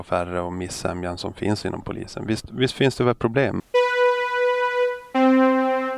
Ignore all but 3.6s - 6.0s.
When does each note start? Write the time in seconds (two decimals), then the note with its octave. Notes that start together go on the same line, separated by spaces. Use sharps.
3.74 B4
5.14 C4